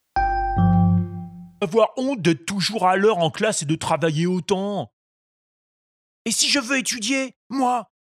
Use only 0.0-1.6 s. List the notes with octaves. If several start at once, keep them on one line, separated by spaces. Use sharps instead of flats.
G1 G5
G2 F3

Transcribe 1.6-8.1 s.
avoir honte d'être toujours à l'heure en classe et de travailler autant. Et si je veux étudier, moi,